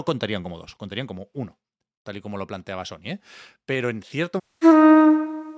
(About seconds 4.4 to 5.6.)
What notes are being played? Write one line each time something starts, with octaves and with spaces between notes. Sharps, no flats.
E4
D#4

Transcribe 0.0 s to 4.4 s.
contarían como dos, contarían como uno, tal y como lo planteaba Sony. ¿eh? Pero en cierto